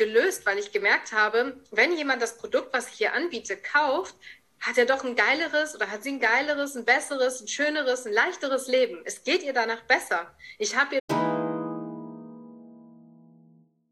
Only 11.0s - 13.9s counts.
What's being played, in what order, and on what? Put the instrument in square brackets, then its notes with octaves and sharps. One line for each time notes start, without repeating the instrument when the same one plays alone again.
[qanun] E3 G#3 A#3 D#4